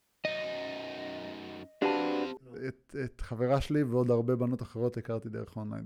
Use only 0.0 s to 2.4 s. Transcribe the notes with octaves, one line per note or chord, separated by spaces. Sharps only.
F#2 D#4 D#5
C4 D4 F#4 G4 B4 F5 A5